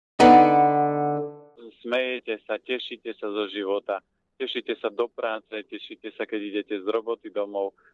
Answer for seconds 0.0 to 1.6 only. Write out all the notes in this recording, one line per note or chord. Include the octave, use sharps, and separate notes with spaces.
D3 B3 D#4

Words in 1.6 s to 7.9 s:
smejete sa, tešíte sa zo života, tešíte sa do práce, tešíte sa, keď idete z roboty domov,